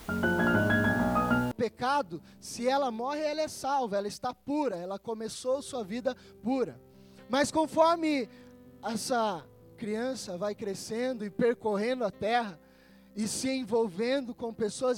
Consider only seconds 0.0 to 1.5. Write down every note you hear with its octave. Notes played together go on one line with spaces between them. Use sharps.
F#1 F6
F3 F#6
A#1 G#6
F6
G#2 F#6
A#1 G#6
B1 G#6
B1
B2 D#6
B2 F6